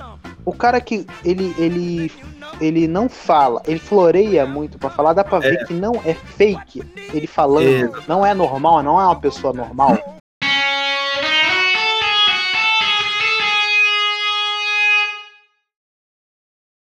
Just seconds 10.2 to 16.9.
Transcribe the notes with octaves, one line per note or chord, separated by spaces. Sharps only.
C#4
D#4
E4
F#4
A4
G#4
F#4
A4
G#4
G#4
A4
G#4